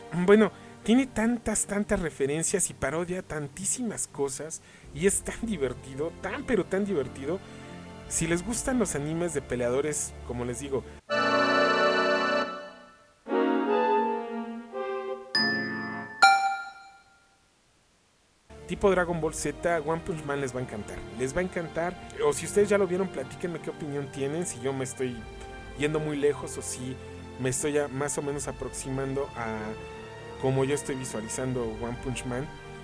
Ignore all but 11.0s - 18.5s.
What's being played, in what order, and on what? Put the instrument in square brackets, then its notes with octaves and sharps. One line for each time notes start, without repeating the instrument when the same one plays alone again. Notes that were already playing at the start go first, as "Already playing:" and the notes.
[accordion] F#2 B2 A3 D5 E6 F#6
[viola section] A#3 C#4 D#4 F#4 A#4 F5
G#4 B4 A5
A#3
G4 C5
[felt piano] F2 A2 C#3 [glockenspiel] A6
[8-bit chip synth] G5 F6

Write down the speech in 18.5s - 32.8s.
tipo Dragon Ball Z, One Punch Man les va a encantar. Les va a encantar. O si ustedes ya lo vieron, platíquenme qué opinión tienen. Si yo me estoy yendo muy lejos o si me estoy más o menos aproximando a como yo estoy visualizando One Punch Man.